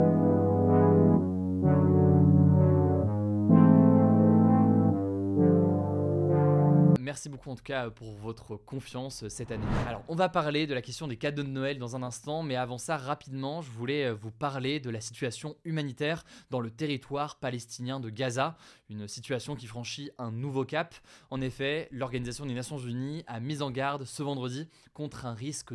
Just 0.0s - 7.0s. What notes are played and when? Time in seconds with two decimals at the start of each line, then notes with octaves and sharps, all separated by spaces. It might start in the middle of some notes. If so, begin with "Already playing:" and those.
Already playing: G2 E3 G#3 B3
0.22 G2
0.68 E3 G#3 B3
1.14 F#2
1.62 D3 F#3
2.09 F#2
2.55 D3 F#3
3.02 G#2
3.49 E3 A3 C4
3.94 G#2
4.41 E3 A3 C4
4.88 G2
5.35 D3 F3
5.82 G2
6.29 D3 F3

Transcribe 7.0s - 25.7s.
Merci beaucoup en tout cas pour votre confiance cette année. Alors on va parler de la question des cadeaux de Noël dans un instant, mais avant ça rapidement je voulais vous parler de la situation humanitaire dans le territoire palestinien de Gaza, une situation qui franchit un nouveau cap. En effet, l'Organisation des Nations Unies a mis en garde ce vendredi contre un risque